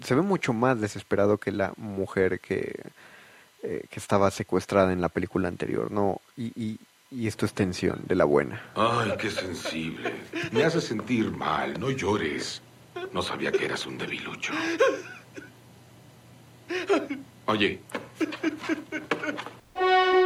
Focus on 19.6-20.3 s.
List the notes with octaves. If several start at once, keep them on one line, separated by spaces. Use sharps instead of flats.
F#4